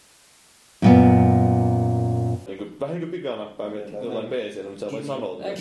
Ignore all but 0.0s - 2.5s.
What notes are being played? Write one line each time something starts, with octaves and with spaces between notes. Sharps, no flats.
F#2 A#2 B3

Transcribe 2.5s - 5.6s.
niin kuin, vähän niin kuin pikanappaa, mitä jollain PC, mutta sä voit sanoa. Eikö